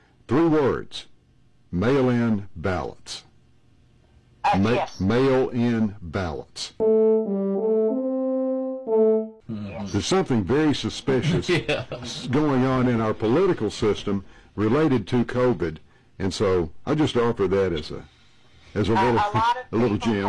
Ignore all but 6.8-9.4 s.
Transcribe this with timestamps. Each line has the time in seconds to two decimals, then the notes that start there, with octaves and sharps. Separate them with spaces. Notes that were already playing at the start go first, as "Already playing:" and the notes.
Already playing: A3
7.26 G3
7.58 A3
7.90 C4
8.87 A3